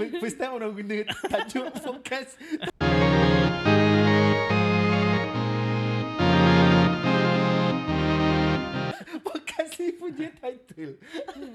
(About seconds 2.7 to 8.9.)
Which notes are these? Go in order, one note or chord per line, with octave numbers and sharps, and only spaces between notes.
D#2 C#3 F3 F4 G#4
G#4 C5
A#4 C#5
G4 A#4
G#4 C5
F4
G#2 D#3 G#3 D#4 G4
D#4
F4
A#4 C#5
G#2 F3 G#3 C5 D#5
C#5 F5
C5 D#5
A#4 C#5
D#4
A#2 G#3 C4
F2 C#3 F3 A#3 F4
D#4 G4
F4 G#4
D#4 G4
F4
D#4
F4
C3 F3 G#3 C4 D#4
D#4 G4
F4
D#4
D#2 D#3 G3 C4
F4
D#4
D#4
F4
C3 D#3 G3